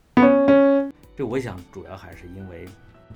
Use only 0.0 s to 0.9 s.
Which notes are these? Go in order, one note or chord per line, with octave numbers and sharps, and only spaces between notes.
B3
C#4
C#4